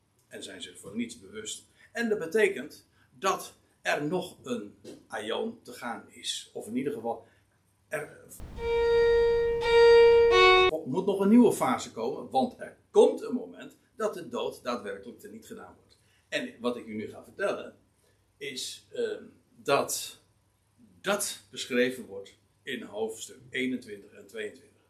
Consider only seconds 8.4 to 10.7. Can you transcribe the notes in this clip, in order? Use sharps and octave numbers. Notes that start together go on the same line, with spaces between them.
A#4
A#4
F#4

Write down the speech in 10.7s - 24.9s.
moet nog een nieuwe fase komen. Want er komt een moment dat de dood daadwerkelijk teniet gedaan wordt. En wat ik u nu ga vertellen, is eh, dat dat beschreven wordt in hoofdstuk 21 en 22.